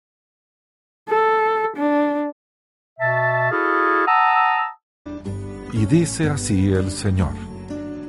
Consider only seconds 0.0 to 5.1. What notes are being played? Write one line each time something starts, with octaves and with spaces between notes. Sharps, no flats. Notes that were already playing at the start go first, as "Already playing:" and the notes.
A4
D4
B2 E5 A5
E4 F#4 G#4 A4 D#5 F5
F#5 A5 A#5 D#6 E6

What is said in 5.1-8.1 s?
Y dice así el Señor.